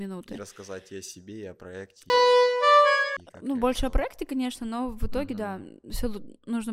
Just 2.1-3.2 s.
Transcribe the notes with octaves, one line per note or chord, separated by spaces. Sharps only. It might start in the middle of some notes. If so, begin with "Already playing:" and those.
Already playing: B4
D5
C#5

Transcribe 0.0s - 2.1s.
минуты. рассказать и о себе, и о проекте.